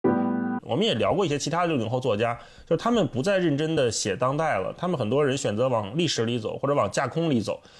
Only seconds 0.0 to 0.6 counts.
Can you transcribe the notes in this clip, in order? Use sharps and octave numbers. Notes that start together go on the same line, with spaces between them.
A2 G3 B3 G4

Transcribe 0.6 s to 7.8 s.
我们也聊过一些其他六零后作家，就是他们不再认真的写当代了，他们很多人选择往历史里走或者往架空里走。